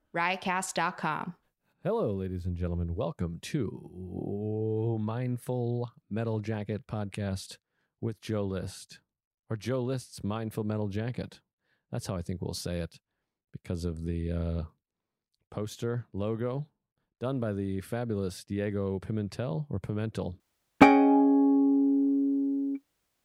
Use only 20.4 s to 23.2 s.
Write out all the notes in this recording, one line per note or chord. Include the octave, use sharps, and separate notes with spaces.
C#4 G#4 D#5 F#5 G5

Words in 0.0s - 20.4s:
riotcast.com. Hello, ladies and gentlemen. Welcome to Mindful Metal Jacket podcast with Joe List, or Joe List's Mindful Metal Jacket. That's how I think we'll say it because of the uh, poster logo done by the fabulous Diego Pimentel or Pimentel.